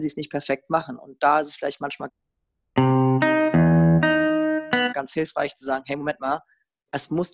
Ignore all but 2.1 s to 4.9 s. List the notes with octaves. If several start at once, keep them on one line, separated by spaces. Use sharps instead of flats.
C3
D#4
E2
D#4
B3